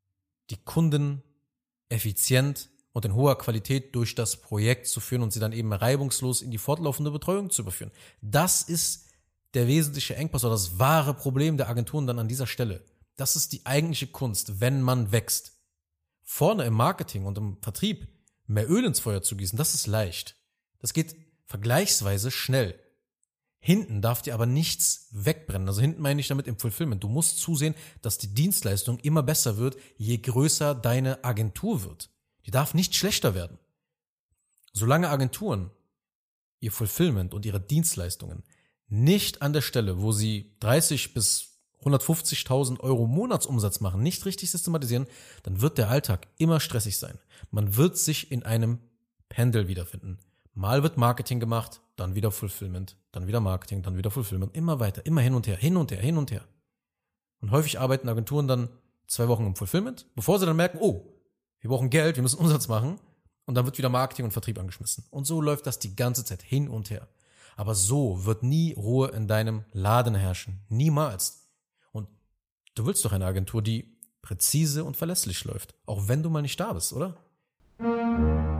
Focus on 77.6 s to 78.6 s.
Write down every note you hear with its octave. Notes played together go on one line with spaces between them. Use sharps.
A#3
D#2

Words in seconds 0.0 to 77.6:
die Kunden effizient und in hoher Qualität durch das Projekt zu führen und sie dann eben reibungslos in die fortlaufende Betreuung zu überführen. Das ist der wesentliche Engpass oder das wahre Problem der Agenturen dann an dieser Stelle. Das ist die eigentliche Kunst, wenn man wächst. Vorne im Marketing und im Vertrieb mehr Öl ins Feuer zu gießen, das ist leicht. Das geht vergleichsweise schnell. Hinten darf dir aber nichts wegbrennen. Also hinten meine ich damit im Fulfillment. Du musst zusehen, dass die Dienstleistung immer besser wird, je größer deine Agentur wird. Die darf nicht schlechter werden. Solange Agenturen ihr Fulfillment und ihre Dienstleistungen nicht an der Stelle, wo sie 30 bis 150.000 Euro Monatsumsatz machen, nicht richtig systematisieren, dann wird der Alltag immer stressig sein. Man wird sich in einem Pendel wiederfinden. Mal wird Marketing gemacht, dann wieder Fulfillment, dann wieder Marketing, dann wieder Fulfillment, immer weiter, immer hin und her, hin und her, hin und her. Und häufig arbeiten Agenturen dann zwei Wochen im Fulfillment, bevor sie dann merken, oh, wir brauchen Geld, wir müssen Umsatz machen. Und dann wird wieder Marketing und Vertrieb angeschmissen. Und so läuft das die ganze Zeit hin und her. Aber so wird nie Ruhe in deinem Laden herrschen. Niemals. Und du willst doch eine Agentur, die präzise und verlässlich läuft. Auch wenn du mal nicht da bist, oder?